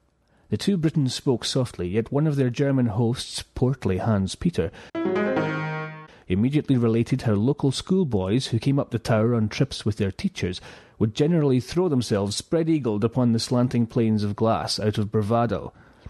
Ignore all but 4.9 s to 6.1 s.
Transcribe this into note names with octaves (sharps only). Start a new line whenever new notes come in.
E4
F#3
G#3
C4
D#3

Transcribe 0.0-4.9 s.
The two Britons spoke softly, yet one of their German hosts, portly Hans Peter,